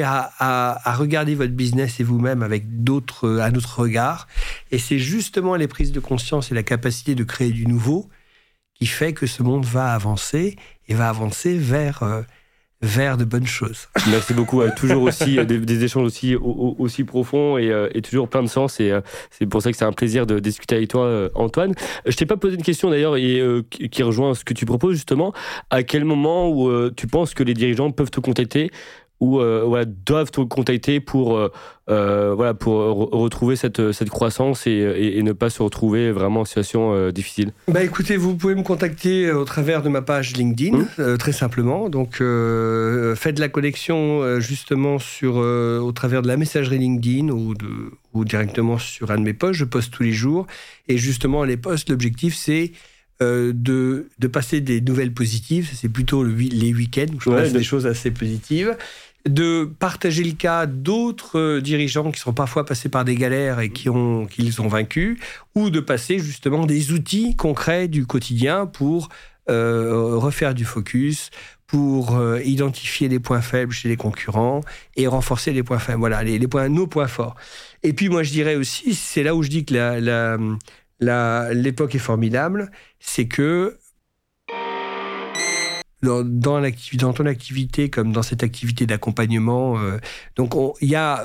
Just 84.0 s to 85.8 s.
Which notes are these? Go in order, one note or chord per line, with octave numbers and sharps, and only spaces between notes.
G3 A#4
E3 F4 B6 C7